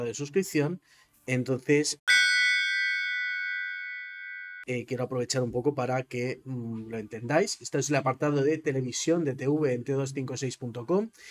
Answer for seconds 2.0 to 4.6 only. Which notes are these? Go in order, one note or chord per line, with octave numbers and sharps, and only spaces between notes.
F#6 G6 B6 C#7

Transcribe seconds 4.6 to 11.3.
eh, quiero aprovechar un poco para que mm, lo entendáis. Este es el apartado de televisión de TV en t256.com